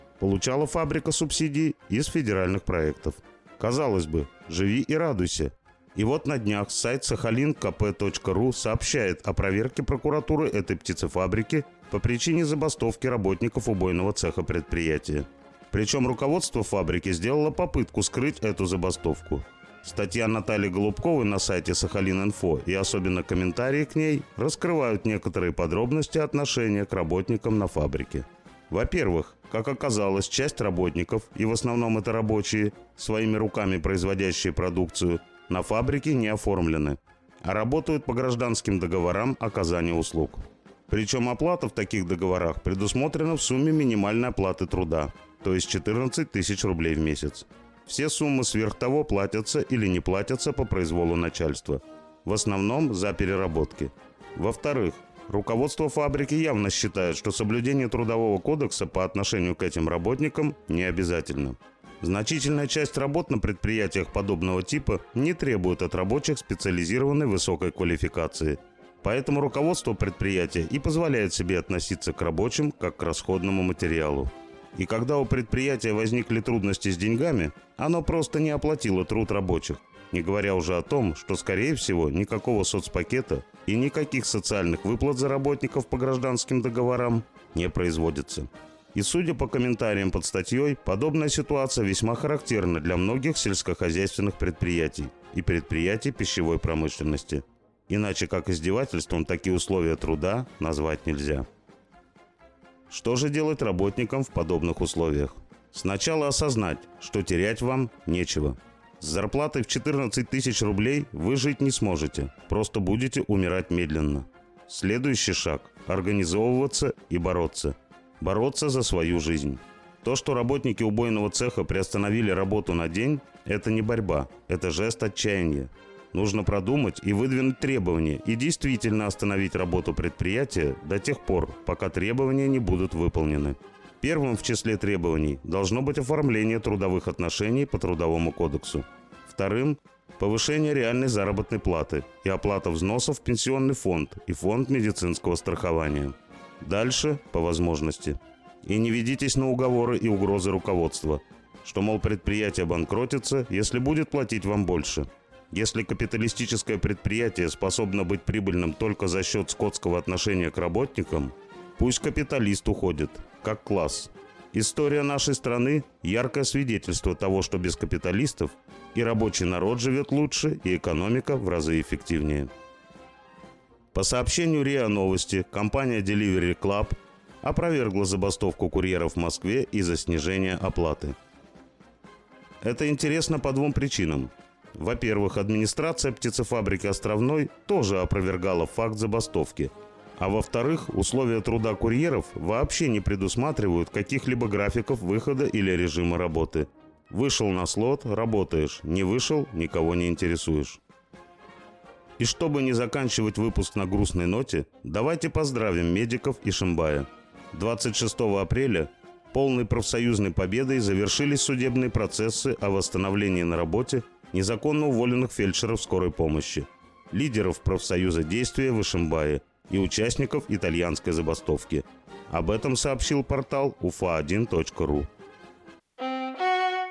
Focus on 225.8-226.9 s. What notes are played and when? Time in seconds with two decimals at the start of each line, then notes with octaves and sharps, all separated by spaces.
225.99 C4
226.37 F#4